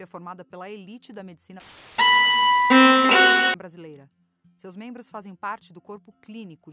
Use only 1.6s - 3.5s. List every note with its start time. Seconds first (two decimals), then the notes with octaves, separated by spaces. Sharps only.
1.98 B5
2.70 C4
3.11 F#4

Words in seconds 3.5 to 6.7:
brasileira. Seus membros fazem parte do corpo clínico